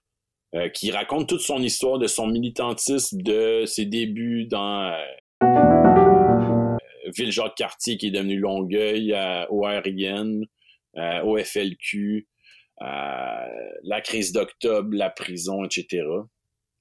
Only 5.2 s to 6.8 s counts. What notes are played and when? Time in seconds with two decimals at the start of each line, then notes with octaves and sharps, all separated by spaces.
5.41 B2 F#4
5.56 D4
5.63 E2
5.70 E4
5.84 B1 F#4
5.96 G4
6.06 G3 F#4
6.27 A#2
6.49 A#2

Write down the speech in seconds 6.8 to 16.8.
Ville-Jacques-Cartier qui est devenu Longueuil, à ORIN, au FLQ, la crise d'octobre, la prison, etc.